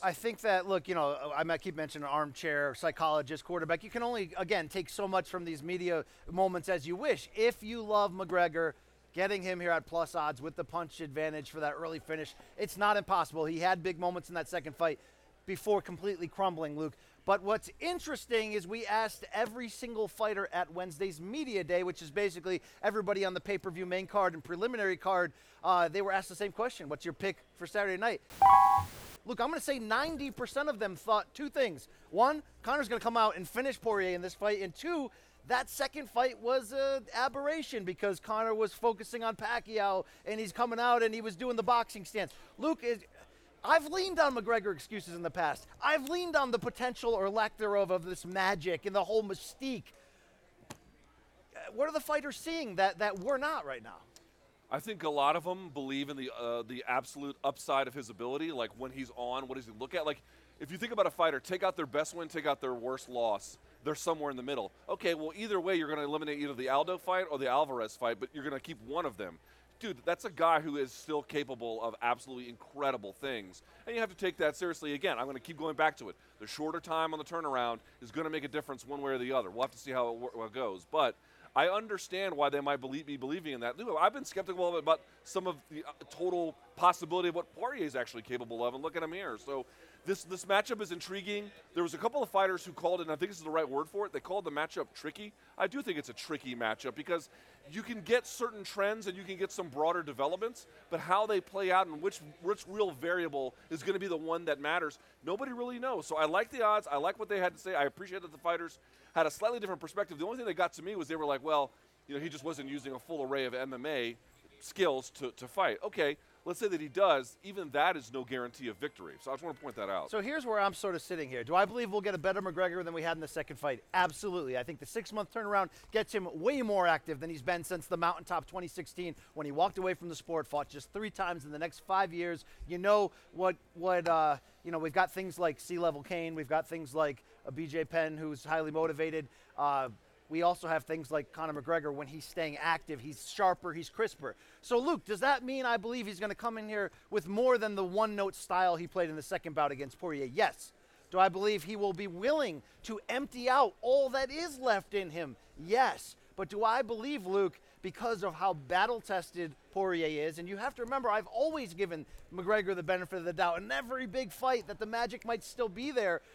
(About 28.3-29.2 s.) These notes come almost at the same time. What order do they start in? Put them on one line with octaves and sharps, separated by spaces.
G5 B5 C#6 G#5